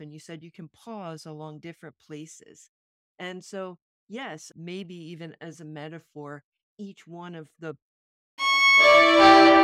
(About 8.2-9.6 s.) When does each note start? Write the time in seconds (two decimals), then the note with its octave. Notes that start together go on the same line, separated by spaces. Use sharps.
8.39 C#6
8.80 E4 D5
9.19 G4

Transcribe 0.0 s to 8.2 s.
And you said you can pause along different places. And so, yes, maybe even as a metaphor, each one of the